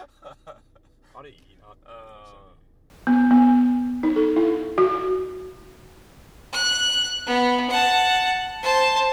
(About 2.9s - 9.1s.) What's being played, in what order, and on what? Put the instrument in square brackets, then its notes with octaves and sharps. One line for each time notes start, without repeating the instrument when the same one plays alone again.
[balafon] B3
B3
D#4
A4
E4
F#4
[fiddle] F#6
B3
F#5 A5
C5 A5